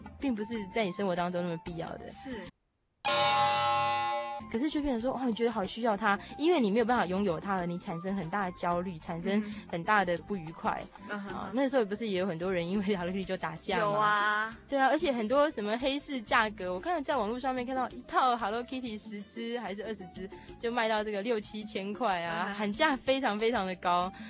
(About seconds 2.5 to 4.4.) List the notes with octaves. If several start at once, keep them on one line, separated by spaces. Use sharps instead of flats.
D5 G#5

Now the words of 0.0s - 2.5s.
并不是在你生活当中那么必要的，是。